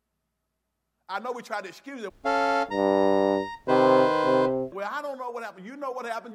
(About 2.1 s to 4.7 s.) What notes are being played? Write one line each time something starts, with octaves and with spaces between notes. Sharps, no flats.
C#4 A4 F5
G2 A#5
C3 D#3 B4 C5
C3